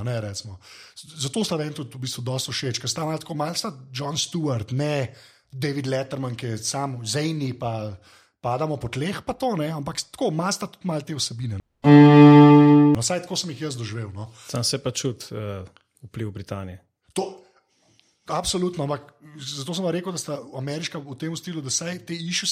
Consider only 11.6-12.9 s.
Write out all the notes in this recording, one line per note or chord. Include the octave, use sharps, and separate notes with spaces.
D3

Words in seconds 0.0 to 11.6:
Ne, Zato sta meni tudi v bistvu dosto všeč, ker sta malo tako malce John Stewart, ne David Letterman, ki je sam zajni, pa padamo po tleh, pa to ne, ampak tako malce tudi malo te vsebine.